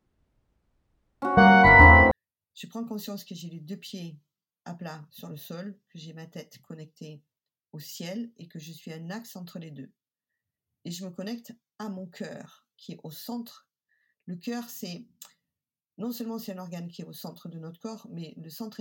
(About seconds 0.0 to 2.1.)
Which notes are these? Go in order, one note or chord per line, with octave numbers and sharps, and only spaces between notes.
C#4 F#4
G3 A#3 F#5
G1 E3 E4 A#4 B5
E2 A2 C#3 C4 D4